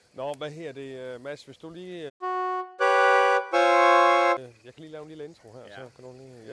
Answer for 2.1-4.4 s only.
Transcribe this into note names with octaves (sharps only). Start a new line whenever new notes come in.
F#4
G4 B4 C#5 D6 F#6
F4 C5 C#5 G#5 C#6 E6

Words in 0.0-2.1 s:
Nå, hvad her det, øh, Mads? Hvis du lige...